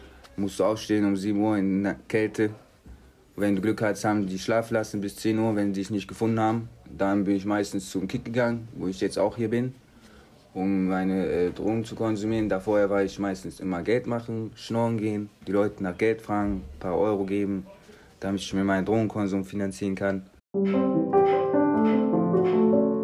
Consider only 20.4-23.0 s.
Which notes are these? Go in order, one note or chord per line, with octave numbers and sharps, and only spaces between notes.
G3
C4
E3
G4
C5
D4
A3
C4
F3
F#4
A3
C#4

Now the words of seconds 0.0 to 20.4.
Musste aufstehen um 7 Uhr in der Kälte, wenn du Glück hast, haben die schlafen lassen bis 10 Uhr, wenn sie dich nicht gefunden haben. Dann bin ich meistens zum Kick gegangen, wo ich jetzt auch hier bin, um meine äh, Drogen zu konsumieren. Davor war ich meistens immer Geld machen, schnorren gehen, die Leute nach Geld fragen, ein paar Euro geben, damit ich mir meinen Drogenkonsum finanzieren kann.